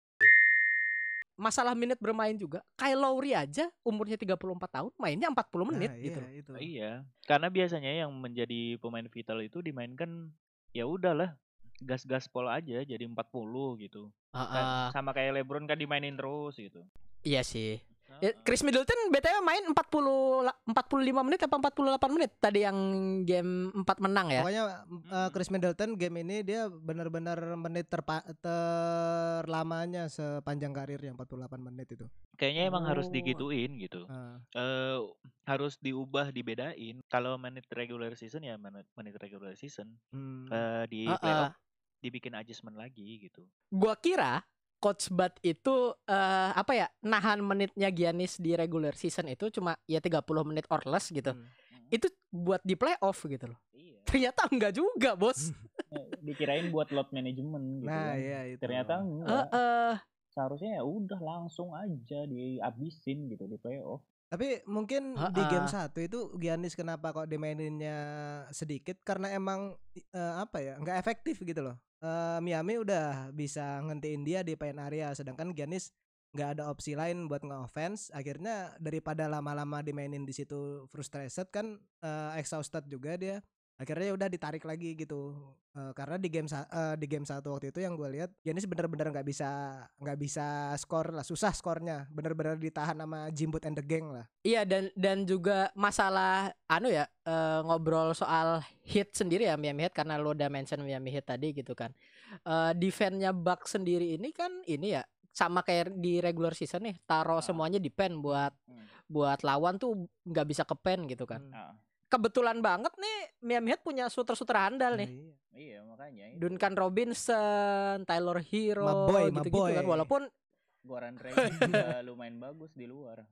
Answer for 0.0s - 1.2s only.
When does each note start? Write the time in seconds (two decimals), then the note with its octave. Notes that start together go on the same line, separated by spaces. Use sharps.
0.21 A6 A#6 C7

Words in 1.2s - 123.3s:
Masalah menit bermain juga. Kyle Lowry aja umurnya 34 tahun mainnya 40 menit Nah, gitu. Iya, itu. Iya, karena biasanya yang menjadi pemain vital itu dimainkan ya udahlah gas-gas pol aja jadi 40 gitu. Kan ah, sama kayak LeBron kan dimainin terus gitu. iya sih. Ya. Chris Middleton BTW main 40 la- 45 menit apa 48 menit tadi yang game 4 menang ya. Pokoknya uh, Chris Middleton game ini dia benar-benar menit terpa- terlamanya sepanjang karirnya 48 menit itu. Kayaknya emang harus Oh. digituin gitu. Ah. Eh harus diubah dibedain. Kalau menit regular season ya menit, menit regular season. Hmm. Eh di Ah, ah. playoff dibikin adjustment lagi gitu. Gua kira Coach Bud itu eh, apa ya nahan menitnya Giannis di regular season itu cuma ya 30 menit or less gitu. Hmm. Itu buat di playoff gitu loh. Iya. Ternyata enggak juga, Bos. dikirain buat load management gitu Nah, kan. iya itu. Ternyata enggak. eh, Seharusnya ya udah langsung aja dihabisin gitu di playoff. Tapi mungkin Ah, di game satu itu Giannis kenapa kok dimaininnya sedikit karena emang eh, apa ya nggak efektif gitu loh. Eh, Miami udah bisa ngentiin dia di paint area sedangkan Giannis nggak ada opsi lain buat nge-offense. Akhirnya daripada lama-lama dimainin di situ frustrated kan eh, exhausted juga dia akhirnya ya udah ditarik lagi gitu Eh, karena di game eh, di game satu waktu itu yang gue lihat Giannis bener-bener nggak bisa nggak bisa skor lah susah skornya bener-bener ditahan sama Jimbut and the gang lah Iya dan dan juga masalah anu ya eh, ngobrol soal hit sendiri ya Miami Heat karena lo udah mention Miami Heat tadi gitu kan. Eh defense-nya Bucks sendiri ini kan ini ya sama kayak di regular season nih taruh Ah. semuanya di pen buat Hmm. buat lawan tuh nggak bisa ke pen gitu kan. Hmm. Kebetulan banget nih Miami Heat punya shooter-shooter handal nih. Iya. Iya makanya itu. Duncan Robinson, Tyler Hero My boy, my gitu-gitu boy. kan walaupun Goran Dragic juga lumayan bagus di luar.